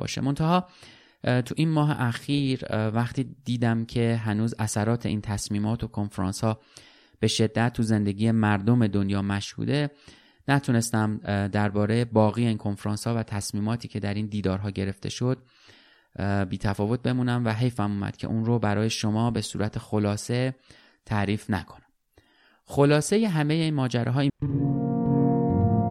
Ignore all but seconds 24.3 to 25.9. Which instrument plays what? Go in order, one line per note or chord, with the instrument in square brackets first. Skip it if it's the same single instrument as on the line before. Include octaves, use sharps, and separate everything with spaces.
[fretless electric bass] D3
[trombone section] A#2 F3 A#3 [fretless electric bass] C#3
[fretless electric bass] C#3
G2
A2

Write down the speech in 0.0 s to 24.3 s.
باشه. منتها تو این ماه اخیر وقتی دیدم که هنوز اثرات این تصمیمات و کنفرانس ها به شدت تو زندگی مردم دنیا مشهوده نتونستم درباره باقی این کنفرانس ها و تصمیماتی که در این دیدارها گرفته شد بی تفاوت بمونم و حیفم اومد که اون رو برای شما به صورت خلاصه تعریف نکنم. خلاصه همه این ماجراهایی